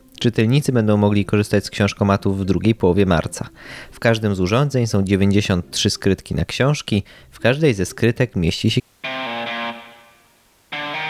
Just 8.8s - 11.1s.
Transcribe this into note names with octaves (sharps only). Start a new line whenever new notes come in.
C3
A#2
A#2
D3
D#3